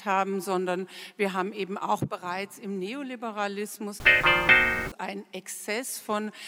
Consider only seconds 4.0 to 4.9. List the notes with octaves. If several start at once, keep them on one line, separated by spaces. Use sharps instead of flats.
D#4 F#4 A4 C5 D5 D#5
D#3 F3 F4 C5 D5
A#3 D#4 F#4 C5 G5 A5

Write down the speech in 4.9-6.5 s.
einen Exzess von